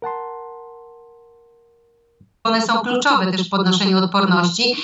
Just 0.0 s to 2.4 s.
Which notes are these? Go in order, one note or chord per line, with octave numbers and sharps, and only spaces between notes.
A#4 F#5 A5 C6